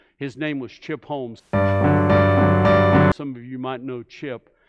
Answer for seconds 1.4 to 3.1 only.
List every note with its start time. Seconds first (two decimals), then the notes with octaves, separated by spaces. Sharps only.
1.53 G2 D5
1.81 D3 F#3
2.10 G2 D5
2.37 D3 F#3
2.65 G2 D5
2.93 D3 F#3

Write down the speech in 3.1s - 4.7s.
Some of you might know Chip.